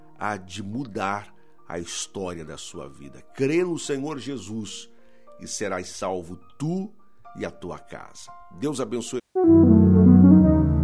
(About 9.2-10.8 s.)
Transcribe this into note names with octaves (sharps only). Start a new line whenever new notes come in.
F#4
F#2 D#3 F#3 E4
B3
A3
A3
B3
C#4
D#4
D#2 C#3 E3 A3 D#4